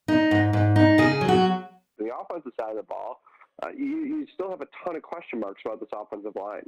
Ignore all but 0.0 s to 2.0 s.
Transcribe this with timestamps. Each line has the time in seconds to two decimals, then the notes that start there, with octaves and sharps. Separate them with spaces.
0.08 D#4
0.31 G#2
0.53 G#2
0.76 D#4
0.98 C#3 G#4
1.21 F#3
1.28 F#4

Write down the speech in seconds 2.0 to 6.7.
And the offensive side of the ball, uh, you, you still have a ton of question marks about this offensive line.